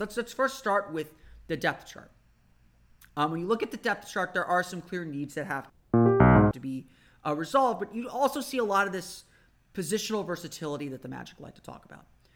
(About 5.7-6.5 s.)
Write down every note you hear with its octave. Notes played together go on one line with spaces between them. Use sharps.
A#2
G4
B1
G#2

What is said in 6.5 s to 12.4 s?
to be uh, resolved, but you also see a lot of this positional versatility that the Magic like to talk about.